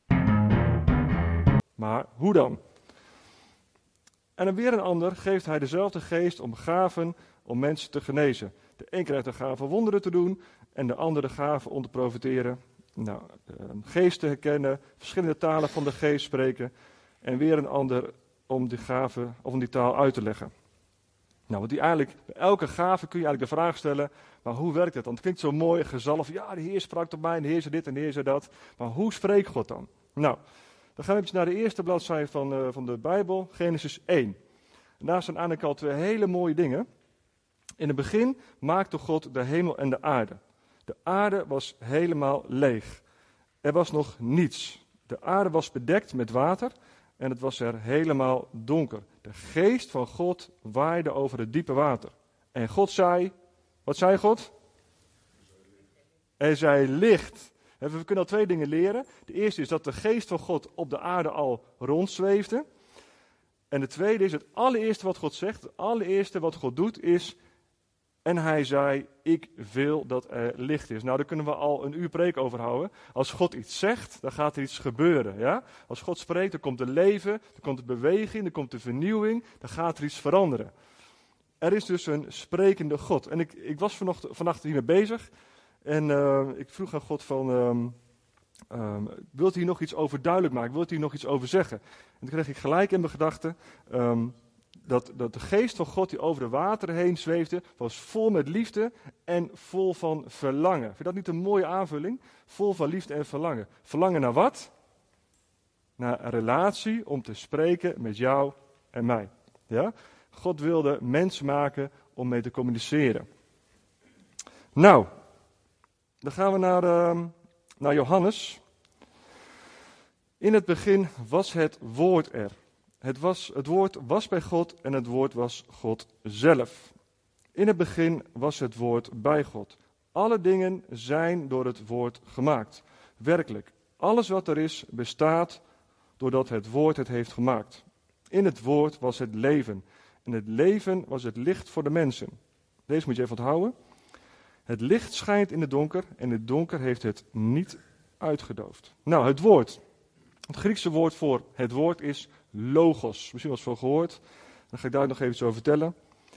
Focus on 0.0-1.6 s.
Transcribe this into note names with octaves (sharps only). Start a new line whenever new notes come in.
F2 C3
G#2
E2 A#2 D#3 F3
D#2 D3 B3
E2 G2
C3 G#3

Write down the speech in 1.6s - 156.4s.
Maar hoe dan? En aan weer een ander geeft hij dezelfde geest om gaven om mensen te genezen. De een krijgt de gave wonderen te doen en de andere gave om te profiteren. Nou, geest te herkennen, verschillende talen van de geest spreken en weer een ander om die gave of om die taal uit te leggen. Nou, want die eigenlijk, bij elke gave kun je eigenlijk de vraag stellen, maar hoe werkt het dan? Het klinkt zo mooi, gezalf, ja, de Heer sprak tot mij, en de Heer zei dit en de Heer zei dat. Maar hoe spreekt God dan? Nou, dan gaan we even naar de eerste bladzijde van, uh, van de Bijbel, Genesis 1. En daar staan eigenlijk al twee hele mooie dingen. In het begin maakte God de hemel en de aarde. De aarde was helemaal leeg. Er was nog niets. De aarde was bedekt met water en het was er helemaal donker. De geest van God waaide over het diepe water. En God zei, wat zei God? Er zei licht. We kunnen al twee dingen leren. De eerste is dat de geest van God op de aarde al rondzweefde. En de tweede is het allereerste wat God zegt, het allereerste wat God doet is en hij zei, ik wil dat er licht is. Nou, daar kunnen we al een uur preek over houden. Als God iets zegt, dan gaat er iets gebeuren. Ja? Als God spreekt, dan komt er leven, dan komt er beweging, dan komt er vernieuwing, dan gaat er iets veranderen. Er is dus een sprekende God. En ik, ik was vannacht, vannacht hiermee bezig. En uh, ik vroeg aan God van, um, um, wilt u hier nog iets over duidelijk maken? Wilt u hier nog iets over zeggen? En toen kreeg ik gelijk in mijn gedachten... Dat, dat de geest van God die over de wateren heen zweefde, was vol met liefde en vol van verlangen. Vind je dat niet een mooie aanvulling? Vol van liefde en verlangen. Verlangen naar wat? Naar een relatie om te spreken met jou en mij. Ja? God wilde mens maken om mee te communiceren. Nou, dan gaan we naar, uh, naar Johannes. In het begin was het woord er. Het, was, het woord was bij God en het woord was God zelf. In het begin was het woord bij God. Alle dingen zijn door het woord gemaakt. Werkelijk, Alles wat er is, bestaat doordat het woord het heeft gemaakt. In het woord was het leven. En het leven was het licht voor de mensen. Deze moet je even onthouden. Het licht schijnt in het donker en het donker heeft het niet uitgedoofd. Nou, het woord. Het Griekse woord voor het woord is logos. Misschien wel eens van gehoord. Dan ga ik daar nog even over vertellen.